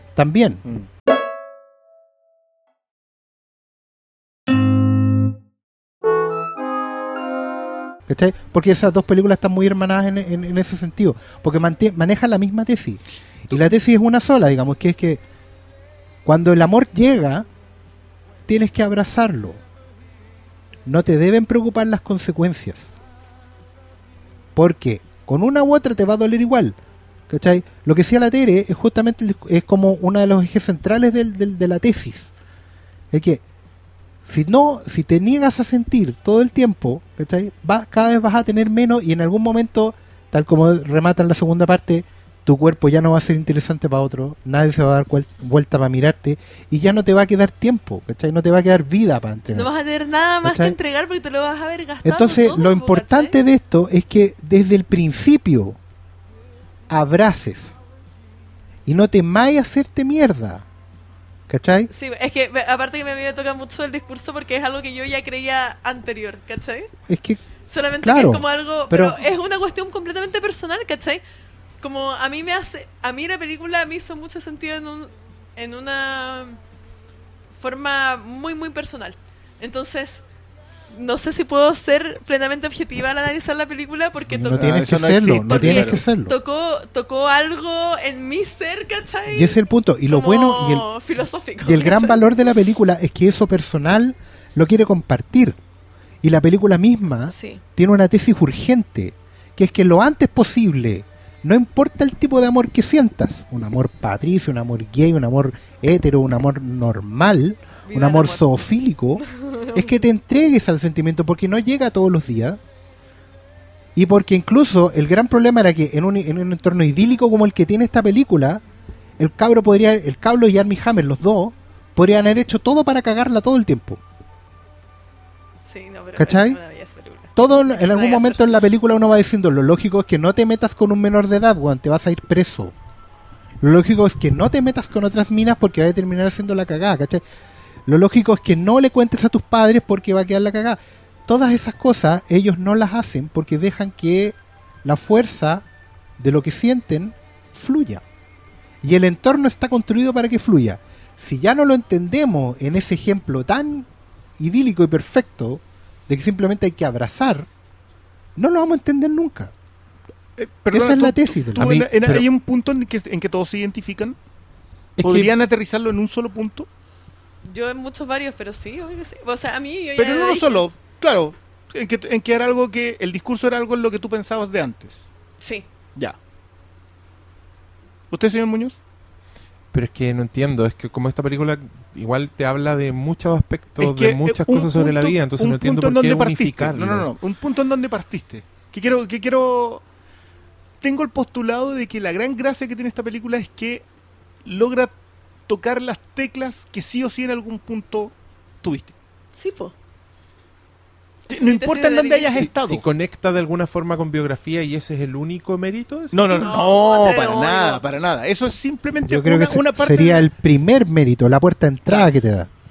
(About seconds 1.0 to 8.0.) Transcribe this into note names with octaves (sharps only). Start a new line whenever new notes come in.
C#5 E5
G#2 C4
E3 F#4 A4
E5
C4 D#4 G#4 D#6
F4 F6